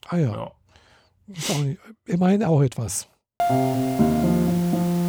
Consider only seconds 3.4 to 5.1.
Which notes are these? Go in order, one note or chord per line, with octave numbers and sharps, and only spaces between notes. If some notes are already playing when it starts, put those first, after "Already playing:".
Already playing: F5
C3
C3
D#2
F3
F3
F3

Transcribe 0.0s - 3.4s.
Ah ja. ja. Auch nicht, immerhin auch etwas.